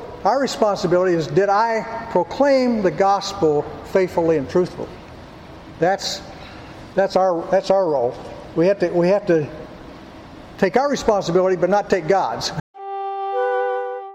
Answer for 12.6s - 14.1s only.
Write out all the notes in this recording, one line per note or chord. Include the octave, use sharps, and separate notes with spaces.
G4
B4